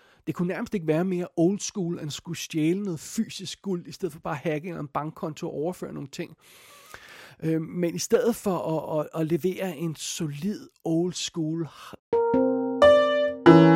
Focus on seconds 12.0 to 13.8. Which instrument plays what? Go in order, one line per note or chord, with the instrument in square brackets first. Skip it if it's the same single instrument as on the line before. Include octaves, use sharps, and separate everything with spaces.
[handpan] A#4
C4
[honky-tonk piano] D5
[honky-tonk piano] E3 [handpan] C#4 A#4